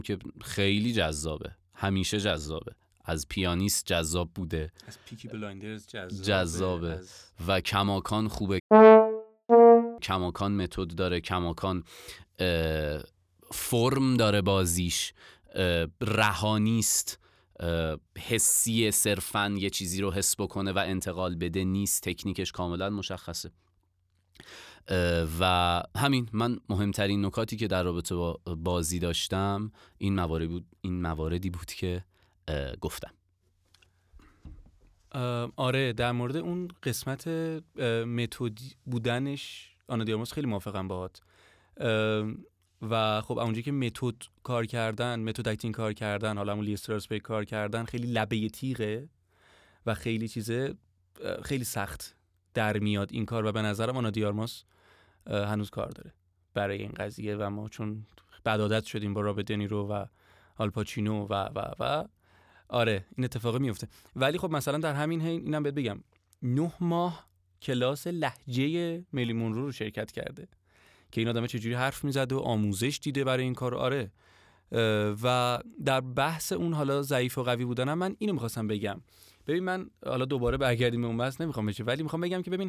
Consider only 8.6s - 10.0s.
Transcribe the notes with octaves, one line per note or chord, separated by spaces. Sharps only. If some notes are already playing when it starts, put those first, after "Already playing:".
A3
A#3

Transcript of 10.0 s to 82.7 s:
کماکان متد داره. کماکان فرم داره بازیش رهانیست حسی صرفا یه چیزی رو حس بکنه و انتقال بده نیست تکنیکش کاملا مشخصه. و همین من مهمترین نکاتی که در رابطه با بازی داشتم این مواردی بود این مواردی بود که گفتم. آره در مورد اون قسمت متد بودنش آنا د آرماس خیلی موافقم باهات. و خب اونجایی که متد کار کردن method acting کار کردن حالا همون لیسترس کار کردن خیلی لبه تیغه و خیلی چیزه خیلی سخت در میاد این کار و به نظرم آنا د آرماس هنوز کار داره برای این قضیه و ما چون بد عادت شدیم با رابرت دنیرو و آلپاچینو و و و آره این اتفاق میفته. ولی خب مثلا در همین حین اینم بهت بگم نه ماه کلاس لحجه میلیمون رو رو شرکت کرده. که این آدم چجوری حرف می‌زده و آموزش دیده برای این کار. آره. و در بحث اون حالا ضعیف و قوی بودنم من اینو می‌خواستم بگم. ببین من حالا دوباره برگردیم به اون بحث نمی‌خوام بشه ولی می‌خوام بگم که ببین